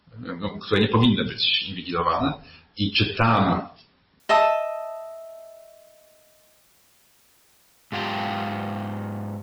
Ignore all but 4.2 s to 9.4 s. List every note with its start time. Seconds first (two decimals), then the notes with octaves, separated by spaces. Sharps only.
4.29 D#5 E5 A5 D#6
7.92 G#2 F4 G4 G5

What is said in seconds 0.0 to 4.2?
no, które nie powinny być inwigilowane? I czy tam